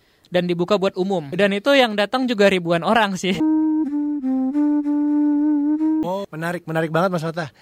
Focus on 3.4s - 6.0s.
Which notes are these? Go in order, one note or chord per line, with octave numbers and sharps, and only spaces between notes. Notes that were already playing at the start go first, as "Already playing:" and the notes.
Already playing: D#4
C4
D4
C4
D4
D4
D#4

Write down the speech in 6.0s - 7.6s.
Oh, menarik, menarik banget Mas Fatah.